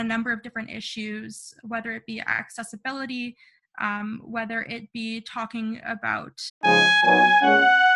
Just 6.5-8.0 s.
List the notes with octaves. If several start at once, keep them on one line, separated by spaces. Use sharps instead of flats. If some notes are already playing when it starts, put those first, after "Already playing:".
C#3 F3 G#3 D#4 G#5
A#2 F#3 B3 D#4 G#5
A#2 G#3 C#4 F#5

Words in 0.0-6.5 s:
a number of different issues, whether it be accessibility, um, whether it be talking about